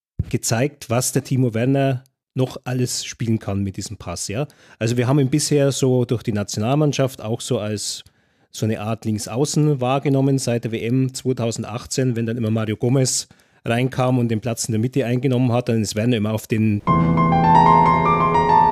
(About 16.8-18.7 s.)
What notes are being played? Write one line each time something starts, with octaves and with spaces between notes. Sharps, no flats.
F1 E2 E3 C6
C6
G5
A5
A#5
C6
C6
D6
C6
A#5
A5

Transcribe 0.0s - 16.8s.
gezeigt, was der Timo Werner noch alles spielen kann mit diesem Pass. Ja? Also wir haben ihn bisher so durch die Nationalmannschaft auch so als so eine Art Linksaußen wahrgenommen seit der WM 2018, wenn dann immer Mario Gomez reinkam und den Platz in der Mitte eingenommen hat, dann ist Werner immer auf den